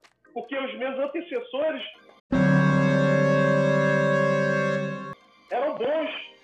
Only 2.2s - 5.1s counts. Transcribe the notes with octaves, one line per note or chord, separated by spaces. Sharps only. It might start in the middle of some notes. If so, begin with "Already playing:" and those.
D3 F#3 G3 C4 C5 C#5